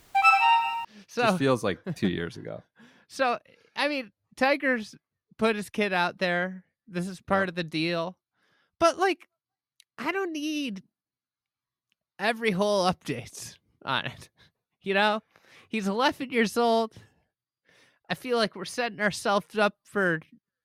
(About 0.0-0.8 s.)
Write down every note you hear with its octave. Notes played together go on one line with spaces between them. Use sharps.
G5
E6
G5
A#5